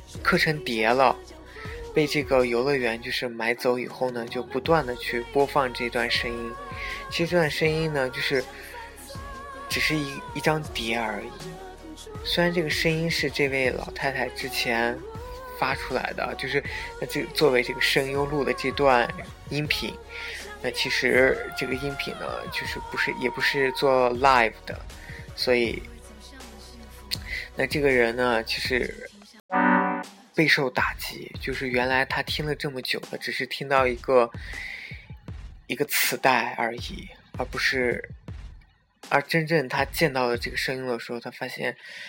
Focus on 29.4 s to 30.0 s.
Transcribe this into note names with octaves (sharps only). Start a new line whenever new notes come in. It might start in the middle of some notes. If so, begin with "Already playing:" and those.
F#3 B3 D4 G4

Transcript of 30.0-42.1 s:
备受打击，就是原来他听了这么久了，只是听到一个一个磁带而已，而不是，而真正他见到了这个声音的时候，他发现